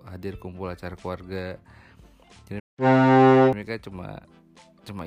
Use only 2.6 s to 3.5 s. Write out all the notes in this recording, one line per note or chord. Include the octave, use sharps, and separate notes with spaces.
C3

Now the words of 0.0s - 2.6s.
hadir kumpul acara keluarga. Jadi